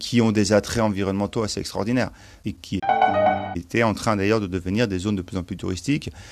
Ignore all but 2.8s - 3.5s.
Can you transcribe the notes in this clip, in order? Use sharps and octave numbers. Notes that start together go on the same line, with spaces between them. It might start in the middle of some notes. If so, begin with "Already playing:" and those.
G5
A3 F#5
F#5
G2
D#5
G2 F#5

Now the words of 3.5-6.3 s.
étaient en train d'ailleurs de devenir des zones de plus en plus touristiques,